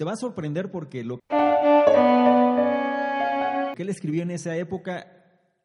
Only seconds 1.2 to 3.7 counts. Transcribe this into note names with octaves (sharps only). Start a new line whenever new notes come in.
D4 F5
F#5
F5
D4
C#5
B3 D5
D5
C#4 D5
F5
F#5